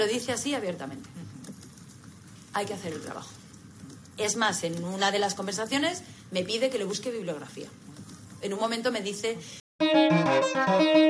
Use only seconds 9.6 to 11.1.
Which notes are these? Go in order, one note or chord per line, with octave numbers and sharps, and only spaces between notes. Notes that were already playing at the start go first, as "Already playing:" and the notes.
D#4
C#4
E3
C3
C5
C4
F#3
D#4
D#4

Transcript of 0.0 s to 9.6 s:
Me lo dice así abiertamente. Uh -huh. Hay que hacer el trabajo. Es más, en una de las conversaciones me pide que le busque bibliografía. En un momento me dice